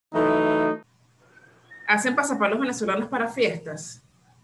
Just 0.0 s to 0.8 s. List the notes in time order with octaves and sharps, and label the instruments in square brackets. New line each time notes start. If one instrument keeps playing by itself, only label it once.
[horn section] E3 F#3 A3 D#4